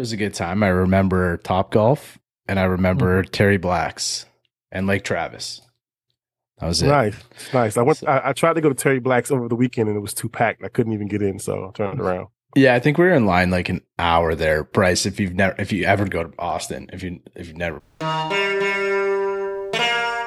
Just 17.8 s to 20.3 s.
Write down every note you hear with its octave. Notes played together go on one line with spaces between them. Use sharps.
D#3
G3
G3
A3
A#3